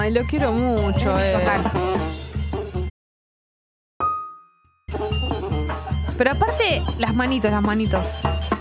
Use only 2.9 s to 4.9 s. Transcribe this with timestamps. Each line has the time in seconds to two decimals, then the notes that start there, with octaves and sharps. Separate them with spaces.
4.00 D#6